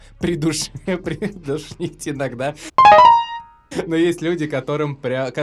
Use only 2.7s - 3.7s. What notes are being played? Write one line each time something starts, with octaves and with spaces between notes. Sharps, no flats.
C6
G#5
D#5
B5
A#5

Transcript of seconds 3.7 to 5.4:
Но есть люди, которым пря...